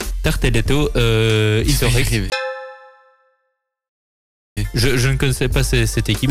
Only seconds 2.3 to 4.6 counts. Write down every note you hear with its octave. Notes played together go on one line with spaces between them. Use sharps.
C5 G#5 E6 A6